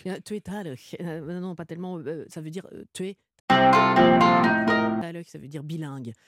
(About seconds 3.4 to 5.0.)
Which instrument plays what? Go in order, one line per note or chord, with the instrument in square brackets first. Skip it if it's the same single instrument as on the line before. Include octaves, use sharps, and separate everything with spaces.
[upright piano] C2 C3 [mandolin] C4
[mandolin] F4 A4
[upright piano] A#1 A#2 [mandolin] C4
[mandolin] F4 A4
[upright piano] A2 [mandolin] D#4
[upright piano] A2 [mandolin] A#4 D#5